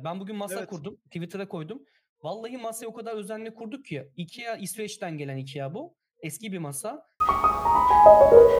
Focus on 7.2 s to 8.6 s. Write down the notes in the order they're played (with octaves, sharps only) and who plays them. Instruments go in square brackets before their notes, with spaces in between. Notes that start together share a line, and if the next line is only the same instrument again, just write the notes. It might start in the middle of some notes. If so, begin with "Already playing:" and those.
Already playing: [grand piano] D#6
C#6
D#6
A#5
B5
G#5
D#5
C#5
A#4
B4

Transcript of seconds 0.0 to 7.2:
Ben bugün masa Evet. kurdum. Twitter'a koydum. Vallahi masayı o kadar özenle kurduk ki. Ikea İsveç'ten gelen Ikea bu. Eski bir masa.